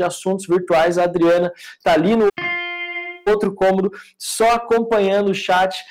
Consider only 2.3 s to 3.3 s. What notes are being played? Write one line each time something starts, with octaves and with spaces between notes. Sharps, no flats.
F4